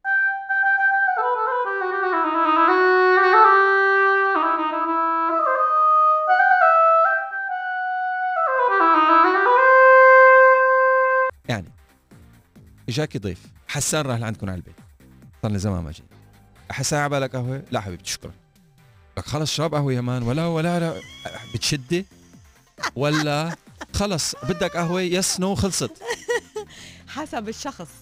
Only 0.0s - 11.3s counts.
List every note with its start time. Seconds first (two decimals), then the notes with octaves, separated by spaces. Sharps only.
0.06 G5
0.49 G5
0.64 G5
0.79 G5
0.93 G5
1.08 F#5
1.17 A4
1.22 B4
1.37 A4
1.47 C5
1.52 B4
1.66 G4
1.81 F#4
1.92 G4
2.03 F#4
2.13 E4
2.25 D#4
2.35 E4
2.46 D#4
2.57 E4
2.68 F#4
3.17 G4
3.23 F#4
3.33 A4
3.45 G4
4.36 D#4
4.43 E4
4.57 D#4
4.72 E4
4.87 E4
5.30 E5
5.39 D#5
5.47 C5
5.56 D#5
6.29 F#5
6.40 G5
6.51 F#5
6.62 E5
7.05 G5
7.32 G5
7.49 F#5
8.36 E5
8.48 C5
8.59 B4
8.70 G4
8.81 E4
8.95 D#4
9.10 E4
9.24 F#4
9.35 G4
9.46 B4
9.57 C5
10.55 C5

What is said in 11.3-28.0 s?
يعني إجاكي ضيف حسان راح لعندكم على البيت. صار لي زمان ما جيت حسان عبالك قهوة؟ لا حبيبي شكرا. لك خلص شرب قهوة يا man ولا ولا لا بتشدي ولا خلص بدك قهوة؟ yes no خلصت. حسب الشخص.